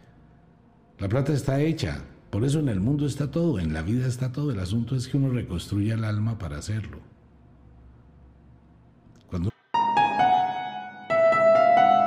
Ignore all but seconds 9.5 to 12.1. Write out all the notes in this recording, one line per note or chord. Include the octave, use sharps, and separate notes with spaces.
A#5
G#5
F#5
E5
E5
F5
F#5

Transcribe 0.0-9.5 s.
La plata está hecha. Por eso en el mundo está todo, en la vida está todo. El asunto es que uno reconstruye el alma para hacerlo. Cuando